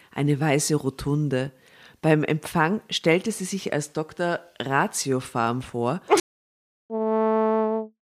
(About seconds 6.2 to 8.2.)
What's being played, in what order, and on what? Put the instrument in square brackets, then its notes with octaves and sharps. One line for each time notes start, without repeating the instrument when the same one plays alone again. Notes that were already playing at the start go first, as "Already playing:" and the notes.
[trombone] A3